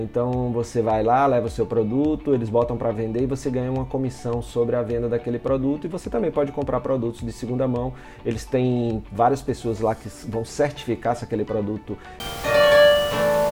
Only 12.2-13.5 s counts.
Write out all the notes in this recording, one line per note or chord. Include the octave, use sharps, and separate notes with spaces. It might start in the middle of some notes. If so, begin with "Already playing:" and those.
Already playing: A#3 G5
F#3 A#3 D4 D#5
D5
C#5
D5
E3 A3 D4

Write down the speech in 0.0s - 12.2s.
Então você vai lá, leva o seu produto, eles botam para vender e você ganha uma comissão sobre a venda daquele produto. E você também pode comprar produtos de segunda mão. Eles têm várias pessoas lá que vão certificar se aquele produto